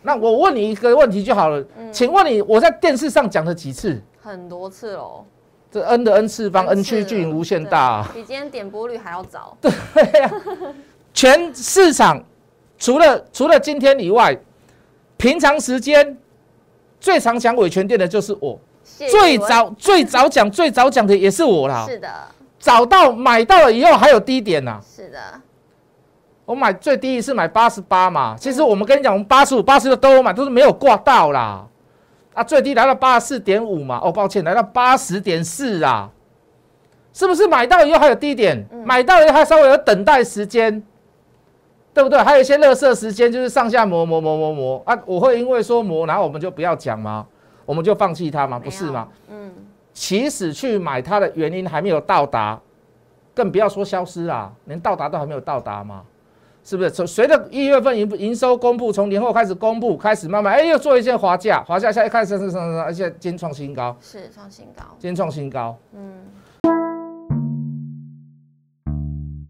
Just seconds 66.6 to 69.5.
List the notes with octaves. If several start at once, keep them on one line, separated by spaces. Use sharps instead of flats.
E4
D3 A3 A#3
D2